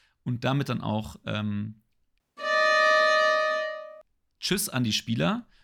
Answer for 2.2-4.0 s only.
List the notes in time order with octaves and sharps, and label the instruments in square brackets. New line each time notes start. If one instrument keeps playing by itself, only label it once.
[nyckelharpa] D5 D#5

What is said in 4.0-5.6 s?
Tschüss an die Spieler